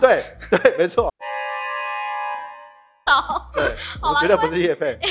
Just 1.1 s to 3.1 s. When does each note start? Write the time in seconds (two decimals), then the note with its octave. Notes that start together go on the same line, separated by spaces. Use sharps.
1.21 C5 D5 G#5 A#5 B5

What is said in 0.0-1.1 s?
对对，没错。